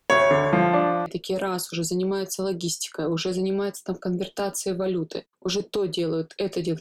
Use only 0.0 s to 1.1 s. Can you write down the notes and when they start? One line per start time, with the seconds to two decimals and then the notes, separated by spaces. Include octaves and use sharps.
0.10 D2 C#5
0.31 D3
0.53 F3
0.73 D4